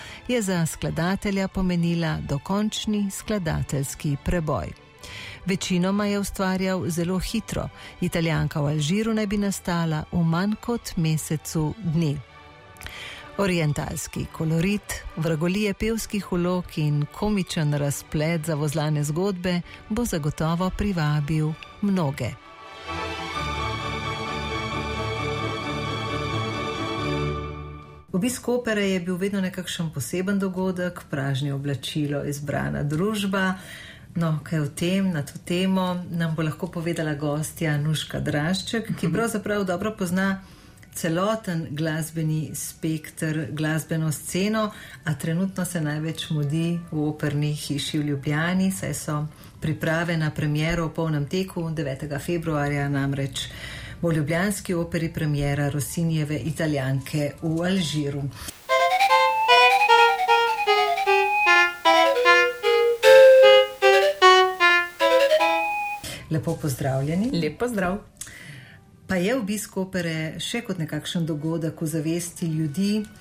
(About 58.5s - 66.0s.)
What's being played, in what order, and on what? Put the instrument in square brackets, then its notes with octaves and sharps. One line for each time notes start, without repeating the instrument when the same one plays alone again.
[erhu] C5 [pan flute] E5
[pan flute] F5
F#5
G5
[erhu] C5 [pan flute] A5
[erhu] B4 [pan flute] F5
[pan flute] F#5
G5
G#5
[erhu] A#4 [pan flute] A5
[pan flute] G#5
G5
F#5
[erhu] A#4 [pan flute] G#5
[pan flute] A5
G#5
[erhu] G#4 [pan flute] G5
[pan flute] F#5
F5
G5
[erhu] G4 [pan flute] G#5
[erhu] F4
[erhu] E4 [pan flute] G5
[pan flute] F#5
C#5
B4
[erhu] F4
[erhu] G#4 [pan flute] A#4
[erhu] A4 [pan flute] C5
[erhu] G#4
[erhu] G4 [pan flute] C5
[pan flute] C#5
D5
[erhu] F#4
F4
[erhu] E4 [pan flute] C#5
[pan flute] C5
C#5
D#5
[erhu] E4 [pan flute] G#5